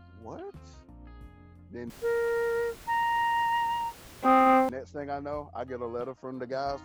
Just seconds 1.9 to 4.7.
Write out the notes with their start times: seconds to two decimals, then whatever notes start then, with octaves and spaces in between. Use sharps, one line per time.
2.02 A#4
2.87 A#5
4.25 C4 D#6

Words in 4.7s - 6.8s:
next thing I know, I get a letter from the guy's